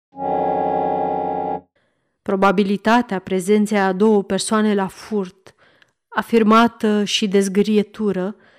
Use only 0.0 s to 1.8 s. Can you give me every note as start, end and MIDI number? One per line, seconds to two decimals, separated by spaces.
0.15 1.55 41
0.15 1.55 51
0.15 1.55 54
0.15 1.55 61